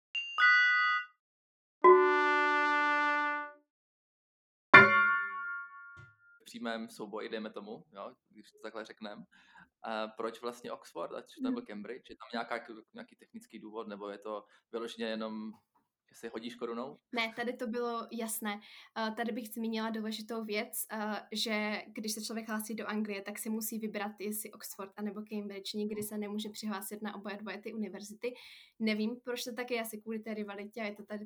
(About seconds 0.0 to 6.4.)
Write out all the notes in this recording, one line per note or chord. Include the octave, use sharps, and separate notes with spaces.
F7
D#6 F#6 B6
D4 F#4
C#6 F6 F#6 A6 C7 D7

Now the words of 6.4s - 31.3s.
v přímém souboji, dejme tomu, jo, když to takhle řekneme. Uh, proč vlastně Oxford a to byl Cambridge? Je tam nějaká, nějaký technický důvod, nebo je to vyloženě jenom že si hodíš korunou? Ne, tady to bylo jasné. Tady bych zmínila důležitou věc, že když se člověk hlásí do Anglie, tak si musí vybrat, jestli Oxford anebo Cambridge. Nikdy se nemůže přihlásit na oboje dvoje ty univerzity. Nevím, proč to tak je, asi kvůli té rivalitě a je to tady